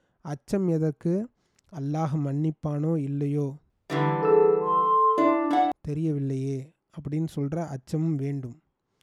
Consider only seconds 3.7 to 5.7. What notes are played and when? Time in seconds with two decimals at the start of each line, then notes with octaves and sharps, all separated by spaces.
3.90 D3 E3 G3
4.23 G#4 A4 E6
4.62 C6
5.18 D4 E4 D5
5.51 D4 E4 F#5